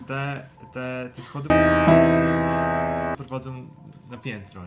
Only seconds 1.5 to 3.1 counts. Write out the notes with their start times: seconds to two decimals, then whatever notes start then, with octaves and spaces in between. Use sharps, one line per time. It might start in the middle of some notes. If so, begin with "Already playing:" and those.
Already playing: E2 C3 E3 D#4
1.87 E2 C3 E3 E4